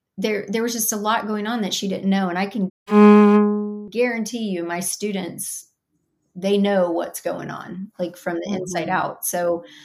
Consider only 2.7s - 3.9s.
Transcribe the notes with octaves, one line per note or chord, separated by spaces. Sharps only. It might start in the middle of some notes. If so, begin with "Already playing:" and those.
G#3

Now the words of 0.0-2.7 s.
there there was just a lot going on that she didn't know and i can